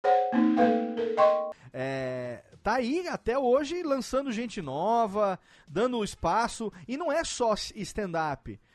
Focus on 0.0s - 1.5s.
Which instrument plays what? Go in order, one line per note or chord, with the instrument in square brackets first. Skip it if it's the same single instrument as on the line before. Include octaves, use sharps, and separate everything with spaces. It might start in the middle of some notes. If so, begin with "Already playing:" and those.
[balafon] G#4 C5 C#5 F#5
A#3 C4 D#4
A3 A#3 A4 B4 F5 G5
A4 A#4
D#5 G5 C6 C#6